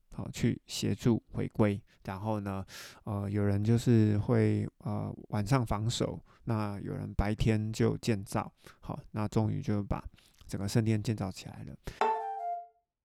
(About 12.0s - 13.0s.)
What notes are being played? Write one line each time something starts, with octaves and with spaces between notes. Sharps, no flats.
A4 A5
F5
G5
F5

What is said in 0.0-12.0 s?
好去协助回归。然后呢，呃，有人就是会呃晚上防守，那有人白天就建造。好，那终于就把整个圣殿建造起来了。